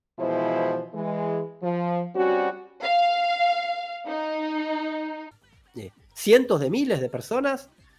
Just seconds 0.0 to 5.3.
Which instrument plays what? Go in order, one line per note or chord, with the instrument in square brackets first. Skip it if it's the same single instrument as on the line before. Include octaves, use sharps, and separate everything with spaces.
[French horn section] B2 E3 F3 G#3 E4 C5
E3 G#3
F3
G3 C4 C#4 F#4
[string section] F5
D#4